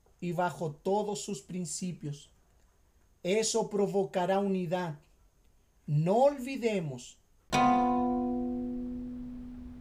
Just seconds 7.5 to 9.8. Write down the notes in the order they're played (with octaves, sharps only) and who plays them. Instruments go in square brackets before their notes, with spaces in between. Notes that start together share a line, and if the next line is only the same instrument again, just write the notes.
[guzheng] B3 F4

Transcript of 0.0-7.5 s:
y bajo todos sus principios. Eso provocará unidad no olvidemos,